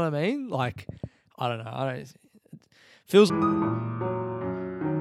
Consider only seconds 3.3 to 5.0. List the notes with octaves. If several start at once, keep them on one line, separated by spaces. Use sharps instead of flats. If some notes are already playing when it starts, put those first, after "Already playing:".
Already playing: G2 E3 G#3 D6
D#6
A#2
F#3
F#2
D#3 F#3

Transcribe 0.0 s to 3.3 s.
what I mean? Like, I don't know. I don't. Feels